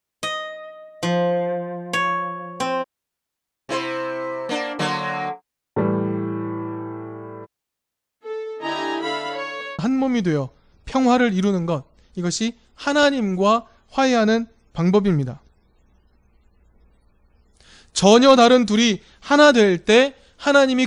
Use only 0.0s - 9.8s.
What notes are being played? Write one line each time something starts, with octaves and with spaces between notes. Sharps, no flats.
D#5
F3
C#5
C4
C3 E4 C5
A#3 D4
D3 F#3 A#3
A2 E3 G3
A4
D3 E4 G4 D#5 G#5 A#5
D3 A4 E5 F5 B5
C#5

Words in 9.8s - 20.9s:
한 몸이 되어 평화를 이루는 것, 이것이 하나님과 화해하는 방법입니다. 전혀 다른 둘이 하나 될때 하나님이